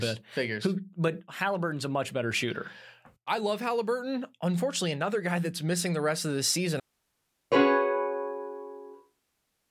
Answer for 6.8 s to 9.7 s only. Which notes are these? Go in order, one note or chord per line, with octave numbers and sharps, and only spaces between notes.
C#4 F#4 G#4 B4 C#5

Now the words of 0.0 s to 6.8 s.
a little bit. Figures. Who, but Haliburton's a much better shooter. I love Haliburton. Unfortunately, another guy that's missing the rest of the season.